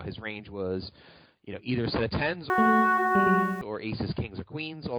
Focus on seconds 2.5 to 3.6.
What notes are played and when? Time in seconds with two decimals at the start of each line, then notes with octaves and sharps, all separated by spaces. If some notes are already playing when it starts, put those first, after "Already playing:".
Already playing: F#4
2.58 A3
2.99 F#4
3.15 G3
3.27 F#3